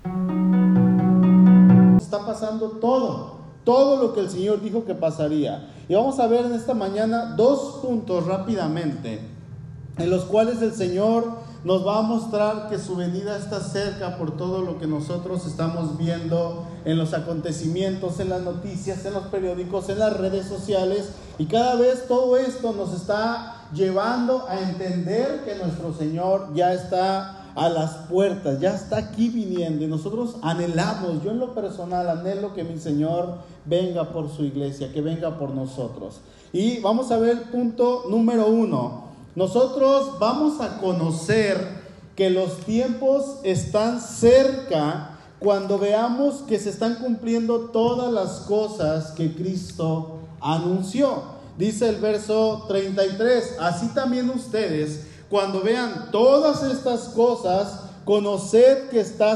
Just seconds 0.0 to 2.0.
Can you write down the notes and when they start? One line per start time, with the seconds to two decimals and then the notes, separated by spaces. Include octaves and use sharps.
0.04 F#3
0.29 D#4
0.53 B3
0.75 B2
0.99 F#3
1.23 D#4
1.46 B3
1.69 B2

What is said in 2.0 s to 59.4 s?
está pasando todo. Todo lo que el Señor dijo que pasaría. Y vamos a ver en esta mañana dos puntos rápidamente en los cuales el Señor nos va a mostrar que su venida está cerca por todo lo que nosotros estamos viendo en los acontecimientos, en las noticias, en los periódicos, en las redes sociales. Y cada vez todo esto nos está llevando a entender que nuestro Señor ya está a las puertas, ya está aquí viniendo y nosotros anhelamos, yo en lo personal anhelo que mi Señor venga por su iglesia, que venga por nosotros. Y vamos a ver el punto número uno. Nosotros vamos a conocer que los tiempos están cerca cuando veamos que se están cumpliendo todas las cosas que Cristo anunció. Dice el verso 33, así también ustedes, cuando vean todas estas cosas, conoced que está